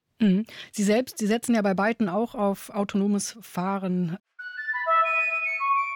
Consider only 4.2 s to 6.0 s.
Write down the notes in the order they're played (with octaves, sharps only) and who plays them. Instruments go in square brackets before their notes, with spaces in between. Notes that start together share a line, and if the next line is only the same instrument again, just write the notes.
[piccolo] F#6
A6
B5
E5
D#7
C#7
C#6
D7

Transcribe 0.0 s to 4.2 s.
Mhm. Sie selbst, Sie setzen ja bei beiden auch auf autonomes Fahren.